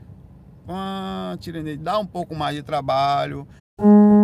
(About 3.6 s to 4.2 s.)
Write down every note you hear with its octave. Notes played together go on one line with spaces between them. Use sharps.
G#3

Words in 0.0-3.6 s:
ah, dá um pouco mais de trabalho.